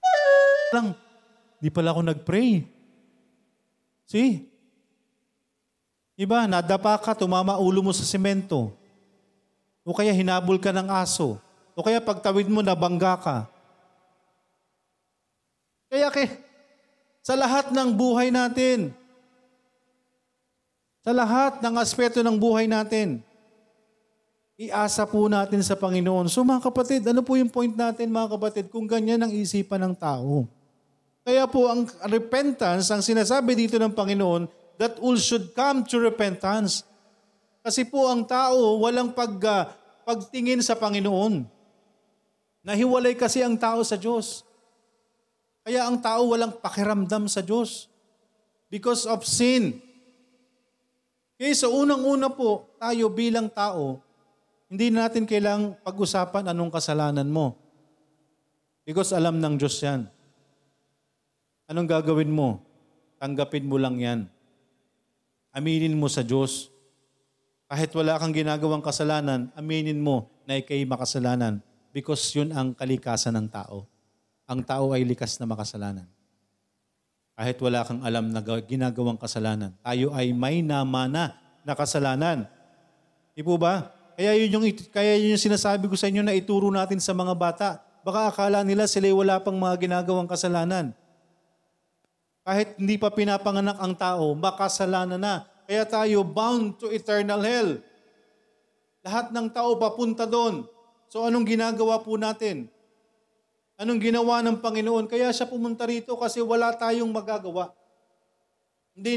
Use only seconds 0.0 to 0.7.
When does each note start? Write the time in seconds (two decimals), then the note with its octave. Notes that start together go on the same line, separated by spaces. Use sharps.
0.03 F#5
0.13 D5
0.24 C#5
0.54 D5